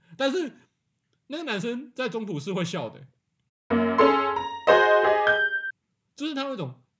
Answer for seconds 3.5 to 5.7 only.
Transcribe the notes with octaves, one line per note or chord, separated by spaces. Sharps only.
F#2 A#3
C#4 G#4 A4 C6
A#5
F#4 G#4 C5 D#5
G4 G#4 D#5
G6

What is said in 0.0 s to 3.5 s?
但是那个男生在中途是会笑的，